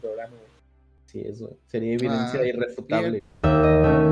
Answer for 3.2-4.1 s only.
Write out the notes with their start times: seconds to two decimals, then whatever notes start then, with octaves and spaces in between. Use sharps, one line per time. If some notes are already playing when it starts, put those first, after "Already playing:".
3.43 D#2 E5
3.63 D#5
3.84 D#3 A3 C#4 E5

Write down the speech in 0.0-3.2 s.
programa, güey. Sí, es, güey. Sería evidencia Ah, Y el irrefutable.